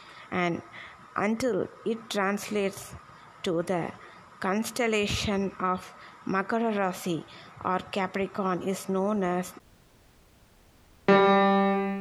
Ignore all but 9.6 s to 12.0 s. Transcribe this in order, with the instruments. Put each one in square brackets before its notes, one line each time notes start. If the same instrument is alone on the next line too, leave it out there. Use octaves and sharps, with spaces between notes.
[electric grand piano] G3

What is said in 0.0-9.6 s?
and until it translates to the constellation of Makara Rashi or Capricorn is known as